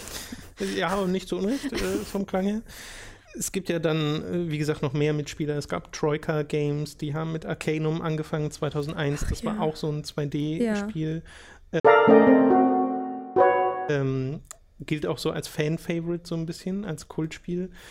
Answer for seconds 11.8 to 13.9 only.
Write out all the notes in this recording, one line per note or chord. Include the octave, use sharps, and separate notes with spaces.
A4 A#4 D5 F5 A#5
A3 C#4 A#4 D5 D#5 G5
C4
F#4
F#4 B4 C#5